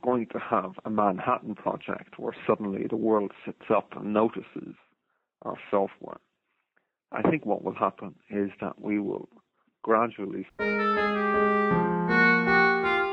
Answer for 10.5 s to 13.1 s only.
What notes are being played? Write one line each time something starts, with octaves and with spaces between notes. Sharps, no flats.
G#3 A#4
A4
G#3 G#4
G4
G#3
F3
A#3 F#4
F#4 G4
F4 G4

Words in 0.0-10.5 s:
going to have a Manhattan project where suddenly the world sits up and notices our software. I think what will happen is that we will gradually